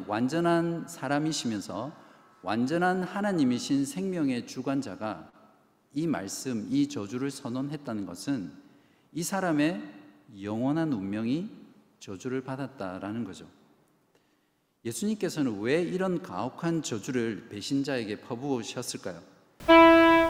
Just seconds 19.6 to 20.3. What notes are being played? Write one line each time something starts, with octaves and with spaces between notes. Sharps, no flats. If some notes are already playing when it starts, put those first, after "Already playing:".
E4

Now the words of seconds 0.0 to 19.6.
완전한 사람이시면서 완전한 하나님이신 생명의 주관자가 이 말씀, 이 저주를 선언했다는 것은 이 사람의 영원한 운명이 저주를 받았다라는 거죠. 예수님께서는 왜 이런 가혹한 저주를 배신자에게 퍼부으셨을까요?